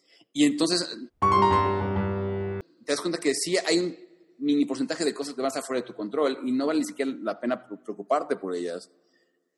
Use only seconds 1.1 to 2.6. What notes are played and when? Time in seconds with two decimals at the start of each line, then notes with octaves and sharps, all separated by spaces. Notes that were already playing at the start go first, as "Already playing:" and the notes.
1.22 G2 C#6
1.32 G3 C6
1.42 A#5
1.51 G2 C6
1.66 G3
1.80 G2
1.96 G2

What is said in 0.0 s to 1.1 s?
Y entonces